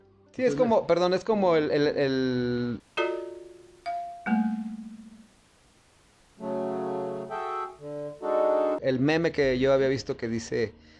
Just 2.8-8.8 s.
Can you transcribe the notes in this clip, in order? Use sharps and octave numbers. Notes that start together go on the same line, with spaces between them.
F4 F#4 A4 D5 D#5 A#5
F5
G3 A3 A#3
C#3 F#3 A3
F#4 G#4 A4 E5 G5
D3
G#3 D4 D#4 F#4 A4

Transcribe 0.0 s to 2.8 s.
Sí, es como, perdón, es como el, el- el-